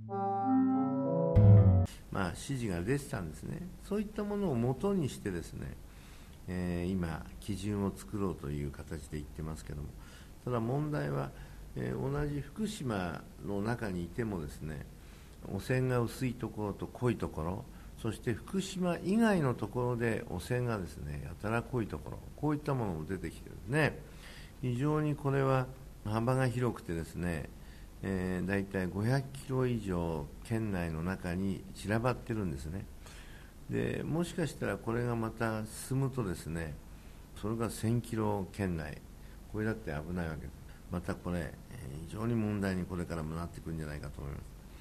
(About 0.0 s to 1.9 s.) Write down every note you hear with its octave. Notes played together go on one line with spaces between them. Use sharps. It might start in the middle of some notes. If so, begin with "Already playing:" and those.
Already playing: A2
G3
C4
C#3
E3
G#2 F#3
F#2
A#3